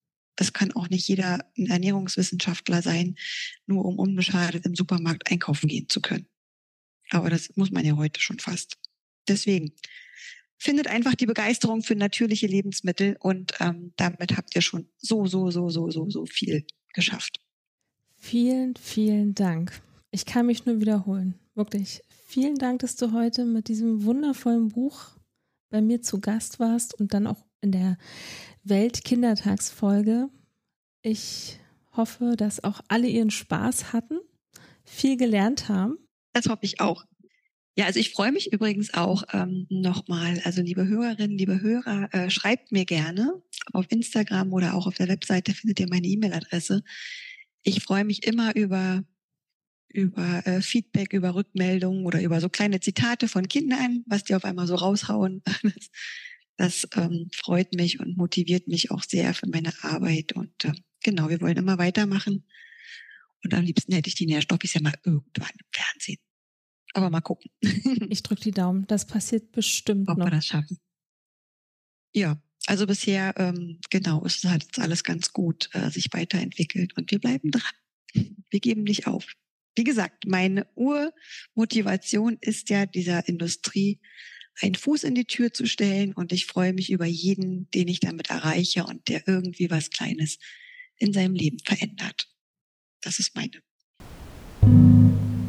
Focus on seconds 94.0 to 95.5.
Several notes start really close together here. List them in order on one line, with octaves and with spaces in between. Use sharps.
G#2 B3 D#3 F#3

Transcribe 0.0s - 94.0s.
es kann auch nicht jeder ein Ernährungswissenschaftler sein, nur um unbeschadet im Supermarkt einkaufen gehen zu können. Aber das muss man ja heute schon fast. Deswegen findet einfach die Begeisterung für natürliche Lebensmittel und ähm, damit habt ihr schon so, so, so, so, so, so viel geschafft. Vielen, vielen Dank. Ich kann mich nur wiederholen. Wirklich. Vielen Dank, dass du heute mit diesem wundervollen Buch bei mir zu Gast warst und dann auch in der Weltkindertagsfolge. Ich hoffe, dass auch alle ihren Spaß hatten, viel gelernt haben. Das hoffe ich auch. Ja, also ich freue mich übrigens auch ähm, nochmal. Also liebe Hörerinnen, liebe Hörer, äh, schreibt mir gerne auf Instagram oder auch auf der Webseite findet ihr meine E-Mail-Adresse. Ich freue mich immer über über äh, Feedback, über Rückmeldungen oder über so kleine Zitate von Kindern, was die auf einmal so raushauen. Das ähm, freut mich und motiviert mich auch sehr für meine Arbeit. Und äh, genau, wir wollen immer weitermachen. Und am liebsten hätte ich die Nährstoffe ja mal irgendwann im Fernsehen. Aber mal gucken. ich drücke die Daumen. Das passiert bestimmt Ob noch. wir das schaffen. Ja, also bisher, ähm, genau, ist halt jetzt alles ganz gut äh, sich weiterentwickelt und wir bleiben dran. Wir geben nicht auf. Wie gesagt, meine Urmotivation ist ja dieser Industrie einen Fuß in die Tür zu stellen und ich freue mich über jeden, den ich damit erreiche und der irgendwie was Kleines in seinem Leben verändert. Das ist meine,